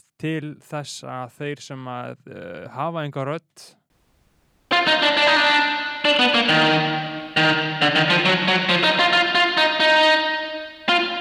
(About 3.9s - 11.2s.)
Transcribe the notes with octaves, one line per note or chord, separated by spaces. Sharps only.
F4
D#4
D4
D4
D#4
D4
D4
B3
A#3
D#3
D#3
D3
D#3
F3
F#3
F#3
F3
D#4
F4
F4
F4
D#4
D#4
F4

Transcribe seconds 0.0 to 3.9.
til þess að þeir sem að uh, hafa einhver rödd